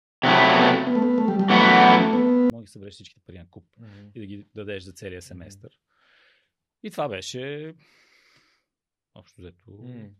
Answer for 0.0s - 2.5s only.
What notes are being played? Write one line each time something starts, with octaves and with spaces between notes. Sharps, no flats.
C3 F#3 A3 C4 E4
B3
B3
A3
B3
A3
G3
G3
F#2 E3 A3 B3 F#4
B3